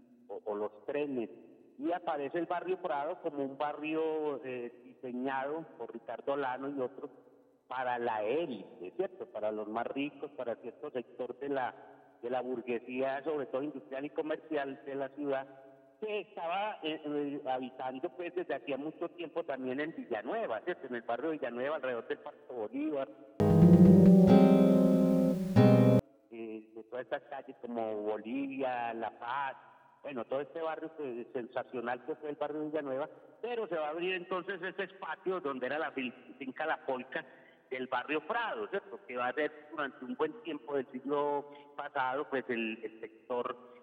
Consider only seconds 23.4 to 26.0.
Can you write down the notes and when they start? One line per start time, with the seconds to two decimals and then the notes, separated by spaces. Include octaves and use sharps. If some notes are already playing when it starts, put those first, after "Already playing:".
Already playing: G2 D#3 G#3
23.50 E3
23.62 F3
23.73 F#3
23.85 G3
24.06 F#3
24.27 F3 G3 G#3 C4
25.56 B2 G3 G#3 C4